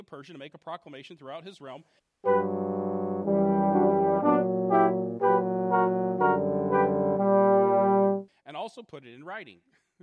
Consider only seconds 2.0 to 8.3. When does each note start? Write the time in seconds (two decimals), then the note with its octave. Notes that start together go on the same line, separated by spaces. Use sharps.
2.25 G2 F#3 G4 B4
3.23 F#2 E3 G3
3.72 D4 F#4
4.21 A#2 F#3 B3 D4
4.71 E4 G4
5.20 A#2 F#3 G4 B4
5.69 F#4 A#4
6.19 F#2 D3 G3 F#4 A#4
6.69 G4 B4
7.18 A#2 G3